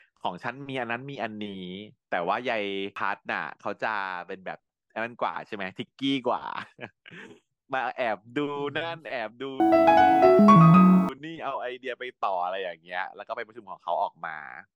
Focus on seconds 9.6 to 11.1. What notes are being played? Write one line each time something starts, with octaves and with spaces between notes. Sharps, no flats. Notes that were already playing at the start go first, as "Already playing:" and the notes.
Already playing: E4 F#5
E5
G#5
F#5
F#4 E5
G#3
C#6
E3 D#6
F#3 D#6